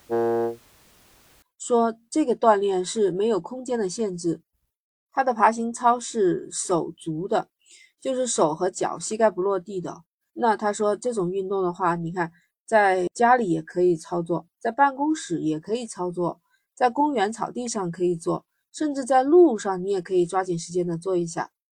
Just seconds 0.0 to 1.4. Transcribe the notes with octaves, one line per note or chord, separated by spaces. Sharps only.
A#2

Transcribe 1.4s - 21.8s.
说这个锻炼是没有空间的限制。他的爬行操是手足的。就是手和脚膝盖不落地的，那他说这种运动的话，你看在家里也可以操作，在办公室也可以操作，在公园草地上可以做，甚至在路上你也可以抓紧时间的做一下，